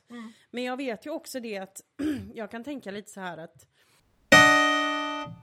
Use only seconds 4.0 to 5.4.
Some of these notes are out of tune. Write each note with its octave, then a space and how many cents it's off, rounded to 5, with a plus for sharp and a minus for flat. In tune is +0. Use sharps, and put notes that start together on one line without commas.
D4 +0 D#5 +5 F#5 +0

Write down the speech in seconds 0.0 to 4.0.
Mm. Men jag vet ju också det att jag kan tänka lite så här att